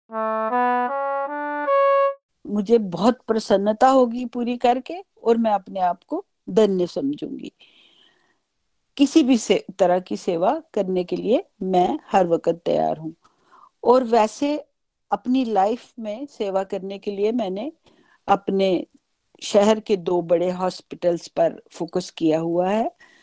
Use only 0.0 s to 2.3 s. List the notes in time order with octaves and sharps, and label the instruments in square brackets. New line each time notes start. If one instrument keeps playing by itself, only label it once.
[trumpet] A3
B3
C#4
D4
C#5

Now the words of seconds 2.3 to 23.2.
मुझे बहुत प्रसन्नता होगी पूरी करके और मैं अपने आप को धन्य समझूँगी। किसी भी से, तरह की सेवा करने के लिए मैं हर वक्त तैयार हूँ। और वैसे अपनी लाइफ में सेवा करने के लिए मैंने अपने शहर के दो बड़े हॉस्पिटल्स पर फोकस किया हुआ है।